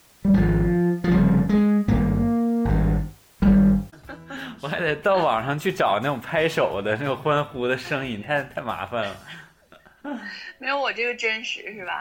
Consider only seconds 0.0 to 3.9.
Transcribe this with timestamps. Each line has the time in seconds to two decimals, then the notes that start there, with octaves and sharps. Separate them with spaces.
0.25 G3
0.34 G#1 G#2 F3
1.04 F3
1.11 F1 F2 C#3 G3
1.49 G#3
1.88 G#1 G2 A#3
2.65 G#1 G2
3.42 G#1 G2 G3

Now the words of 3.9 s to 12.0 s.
我还得到网上去找那种拍手的那种欢呼的声音，太太麻烦了。没有我这个真实是吧？